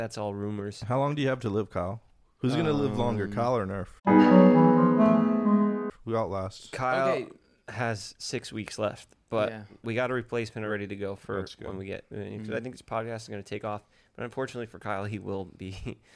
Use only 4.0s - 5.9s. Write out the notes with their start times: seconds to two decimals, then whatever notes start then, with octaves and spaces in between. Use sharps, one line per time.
4.07 G3 B3 D#4 G#4
4.29 F#3
4.53 E3
4.75 F3
4.98 A3
5.43 G#3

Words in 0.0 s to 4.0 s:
That's all rumors. How long do you have to live, Kyle? Who's gonna live longer, Um, Kyle or Nerf?